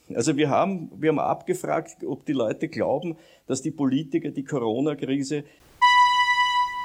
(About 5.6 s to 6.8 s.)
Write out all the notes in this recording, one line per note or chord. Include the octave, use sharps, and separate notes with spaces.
B5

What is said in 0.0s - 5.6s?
Also wir haben, wir haben abgefragt, ob die Leute glauben, dass die Politiker die Corona-Krise